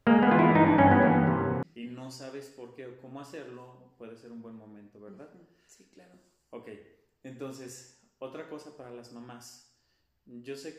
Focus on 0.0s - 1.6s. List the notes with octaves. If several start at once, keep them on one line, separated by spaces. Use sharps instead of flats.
G#3 A#3
B3
E3 F4
E4
G2 D#4
D4
G2 C#4
B3
E3 A#3
C3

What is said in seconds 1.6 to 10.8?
y no sabes por qué o cómo hacerlo, puede ser un buen momento, ¿verdad? Sí, claro. Ok, entonces, otra cosa para las mamás. Yo sé